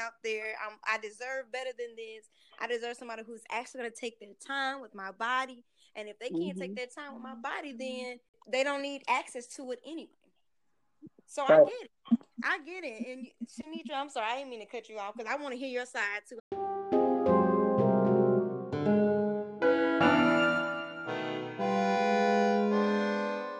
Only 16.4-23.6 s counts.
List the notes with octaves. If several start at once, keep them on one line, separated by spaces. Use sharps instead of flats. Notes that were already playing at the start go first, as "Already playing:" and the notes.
G4
C4 F4 G#4 D#5
F#3 G#3 G4 C5
C3 G3 G4 A#4 E5
G#3 F#4
D3
G#3
C#4 E4 B4
E3 B3 D4 D5 F6
B2 D#3 A3 B3
G3 F4 B4 G5
G#3
B3 D4 C5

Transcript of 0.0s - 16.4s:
out there. I'm, I deserve better than this. I deserve somebody who's actually going to take their time with my body and if they can't mm-hmm. take their time with my body, then they don't need access to it anyway. So right. I get it. I get it. And Shanitra, I'm sorry, I didn't mean to cut you off because I want to hear your side too.